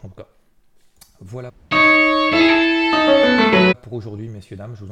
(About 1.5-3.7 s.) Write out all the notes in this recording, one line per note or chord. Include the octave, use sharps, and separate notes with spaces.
D#4 C#5
E4 A4
G#4
A4
D#4
C#4
B3
A3
F#3 B4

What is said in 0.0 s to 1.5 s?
en tout cas. Voilà